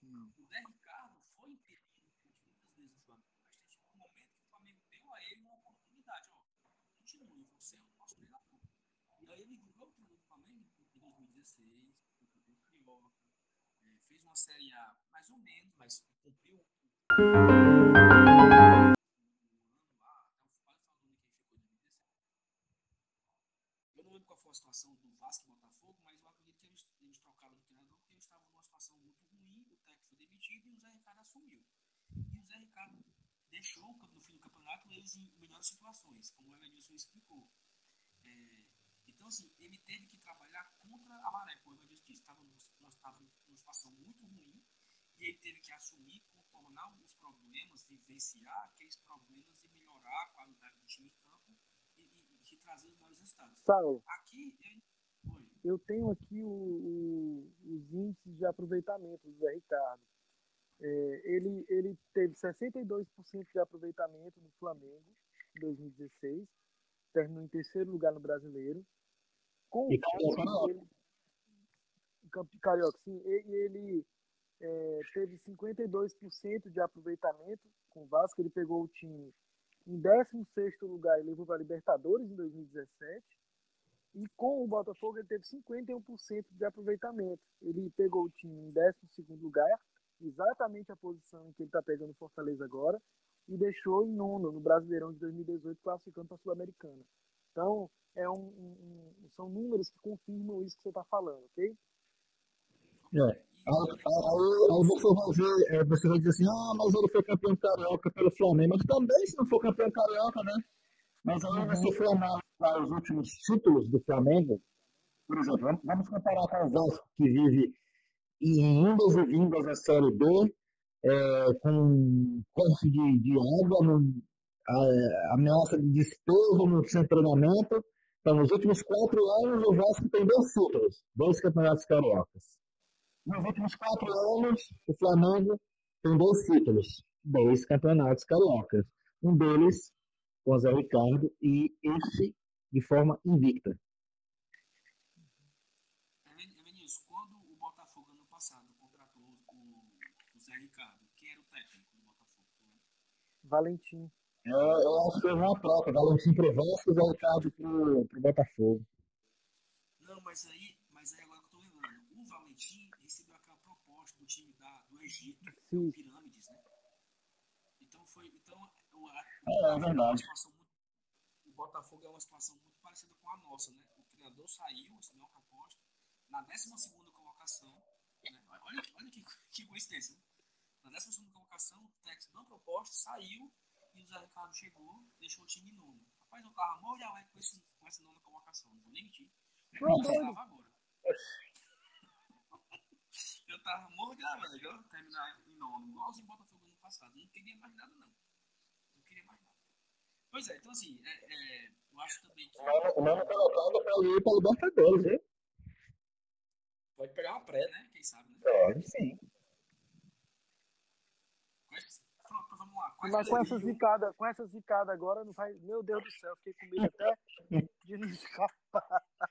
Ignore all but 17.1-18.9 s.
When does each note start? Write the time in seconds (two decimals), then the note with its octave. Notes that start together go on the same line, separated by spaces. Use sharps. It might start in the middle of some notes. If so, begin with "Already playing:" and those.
Already playing: F6
17.18 G#3
17.34 G2
17.49 C4
17.64 D3
17.80 G#3
17.95 G2 G6
18.11 C4 F6
18.26 D3 G#5
18.39 G#3 B5
18.51 G#5
18.57 G2
18.73 C4